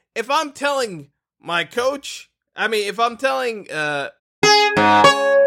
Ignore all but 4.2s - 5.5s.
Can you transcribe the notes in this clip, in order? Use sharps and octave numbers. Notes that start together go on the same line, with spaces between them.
G#4
G#2
C#5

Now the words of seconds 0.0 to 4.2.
if I'm telling my coach, I mean, if I'm telling, uh,